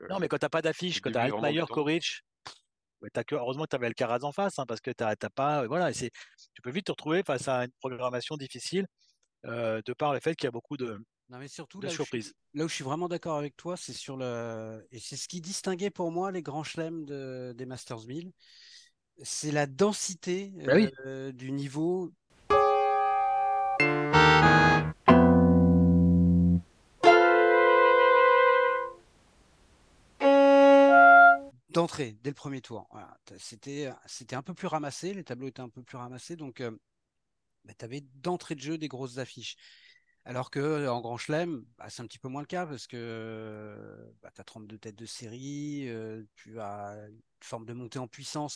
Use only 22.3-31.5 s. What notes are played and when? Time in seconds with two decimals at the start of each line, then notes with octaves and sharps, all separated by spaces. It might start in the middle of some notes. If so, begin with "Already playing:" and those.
22.50 G#4 C#5 G5 D6
23.80 D3 F4 C7 E7
24.13 D#2 G4 A4 A#4 F#6
24.42 E2 A2 D#3 G#4
25.08 F2 B3 E5 C6
27.04 F4 A4 B4 C5 F5
30.19 C#4
30.91 F5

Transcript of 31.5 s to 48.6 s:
d'entrée dès le premier tour. Voilà. C'était, c'était un peu plus ramassé, les tableaux étaient un peu plus ramassés, donc euh, bah, tu avais d'entrée de jeu des grosses affiches. Alors que en Grand Chelem, bah, c'est un petit peu moins le cas parce que tu as 32 têtes de série, euh, tu as une forme de montée en puissance